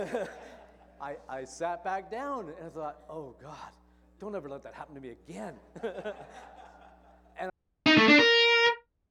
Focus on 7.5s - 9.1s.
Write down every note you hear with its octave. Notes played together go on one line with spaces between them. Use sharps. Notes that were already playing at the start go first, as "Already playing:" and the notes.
D#4
A3
D4
A#4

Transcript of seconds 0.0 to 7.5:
I, I sat back down and I thought, oh God, don't ever let that happen to me again. and